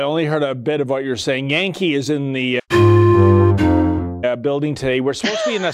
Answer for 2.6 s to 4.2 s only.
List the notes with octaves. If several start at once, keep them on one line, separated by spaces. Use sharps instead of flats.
G#2 F4
G2
F2 D#4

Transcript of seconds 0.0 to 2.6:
I only heard a bit of what you're saying. Yankee is in the